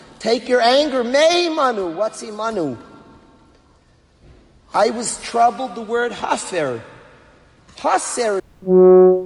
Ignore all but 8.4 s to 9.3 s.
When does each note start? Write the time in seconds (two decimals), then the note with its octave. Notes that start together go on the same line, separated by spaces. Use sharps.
8.65 F#3